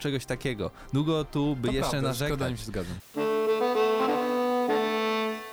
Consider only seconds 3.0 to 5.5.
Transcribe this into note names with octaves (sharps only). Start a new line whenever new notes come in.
D3 A3
A3
B3
A3
C4
D3 B3
D3 A3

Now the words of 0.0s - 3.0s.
czegoś takiego. Długo tu by to jeszcze prawda, narzekać. się zgadzam.